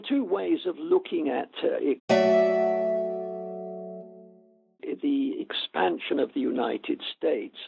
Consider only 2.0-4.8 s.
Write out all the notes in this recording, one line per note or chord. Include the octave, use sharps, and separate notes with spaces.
F#3 A3 D5 E5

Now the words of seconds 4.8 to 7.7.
the expansion of the United States,